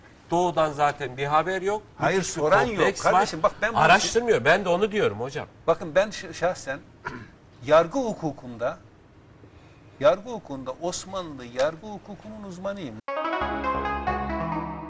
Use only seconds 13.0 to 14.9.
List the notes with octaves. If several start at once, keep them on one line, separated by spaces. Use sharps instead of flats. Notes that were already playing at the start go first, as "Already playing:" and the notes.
C#4
D#4
E4
F#4
C#2 G#4
C5
C#2
G#4
C#2 F#4
E4
E3
D#4